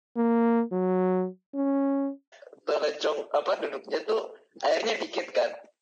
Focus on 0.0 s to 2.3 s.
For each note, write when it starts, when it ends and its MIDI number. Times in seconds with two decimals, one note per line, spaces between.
0.17 0.62 58
0.72 1.27 54
1.54 2.10 61